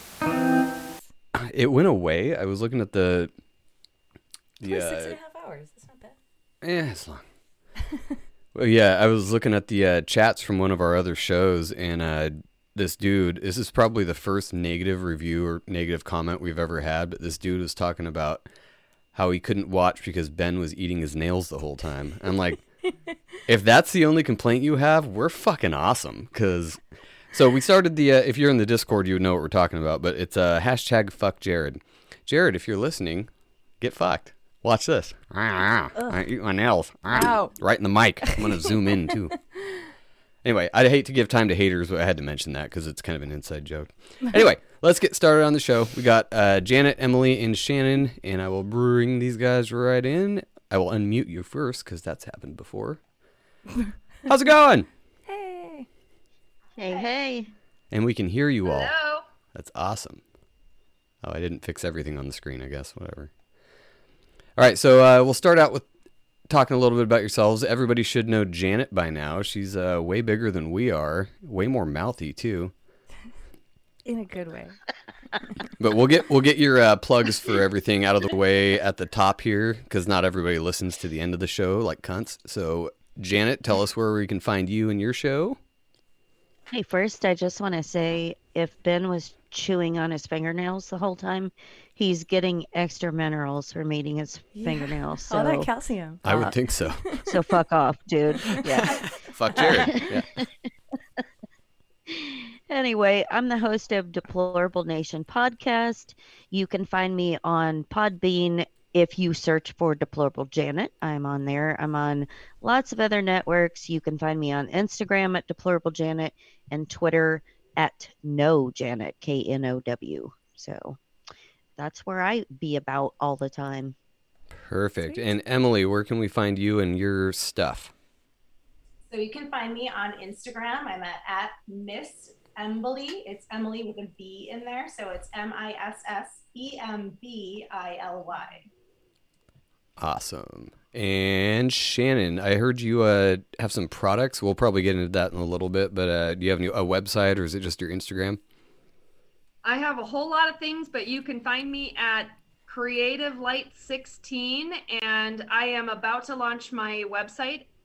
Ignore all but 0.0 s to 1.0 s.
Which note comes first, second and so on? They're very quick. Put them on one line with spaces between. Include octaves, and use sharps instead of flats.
D#4 E3 C4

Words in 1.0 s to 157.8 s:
it went away. I was looking at the the Six and uh, a half hours. That's not bad. yeah, it's long. well, yeah, I was looking at the uh, chats from one of our other shows, and uh, this dude. This is probably the first negative review or negative comment we've ever had. But this dude was talking about how he couldn't watch because Ben was eating his nails the whole time. I'm like, if that's the only complaint you have, we're fucking awesome. Because so we started the. Uh, if you're in the Discord, you would know what we're talking about. But it's uh, hashtag fuck Jared. Jared, if you're listening, get fucked. Watch this. I eat my nails. Ow. Right in the mic. I'm gonna zoom in too. Anyway, I'd hate to give time to haters, but I had to mention that because it's kind of an inside joke. Anyway, let's get started on the show. We got uh, Janet, Emily, and Shannon, and I will bring these guys right in. I will unmute you first because that's happened before. How's it going? Hey. Hey, hey. And we can hear you all. That's awesome. Oh, I didn't fix everything on the screen, I guess. Whatever. All right, so uh, we'll start out with talking a little bit about yourselves. Everybody should know Janet by now. She's uh, way bigger than we are, way more mouthy too. In a good way. But we'll get we'll get your uh, plugs for everything out of the way at the top here, because not everybody listens to the end of the show like cunts. So, Janet, tell us where we can find you and your show. Hey, first, I just want to say if Ben was chewing on his fingernails the whole time, he's getting extra minerals from eating his fingernails. So, All that calcium. I would uh, think so. so fuck off, dude. Yeah. Fuck Jared. Yeah. Anyway, I'm the host of Deplorable Nation podcast. You can find me on Podbean if you search for Deplorable Janet. I'm on there. I'm on lots of other networks. You can find me on Instagram at Deplorable Janet and Twitter at No Janet, K N O W. So that's where I be about all the time. Perfect. And Emily, where can we find you and your stuff? So you can find me on Instagram. I'm at, at Miss Emily. It's Emily with a B in there. So it's M I S S E M B I L Y. Awesome. And Shannon, I heard you uh, have some products. We'll probably get into that in a little bit, but uh, do you have any, a website or is it just your Instagram? I have a whole lot of things, but you can find me at Creative Light 16, and I am about to launch my website